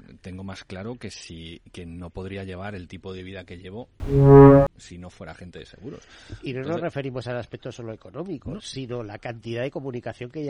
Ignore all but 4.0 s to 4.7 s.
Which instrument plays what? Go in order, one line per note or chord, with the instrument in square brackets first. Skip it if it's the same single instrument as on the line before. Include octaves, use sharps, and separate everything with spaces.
[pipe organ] C#3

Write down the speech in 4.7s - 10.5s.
si no fuera agente de seguros. Y no nos referimos al aspecto solo económico, sino la cantidad de comunicación que hay